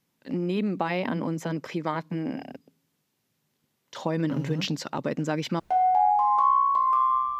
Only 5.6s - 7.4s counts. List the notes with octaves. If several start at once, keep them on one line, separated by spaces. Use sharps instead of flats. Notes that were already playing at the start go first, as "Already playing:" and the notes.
F#5
G#5
C6
C#6
C6
D6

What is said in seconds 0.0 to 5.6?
nebenbei an unseren privaten Träumen und mhm. Wünschen zu arbeiten, sage ich mal.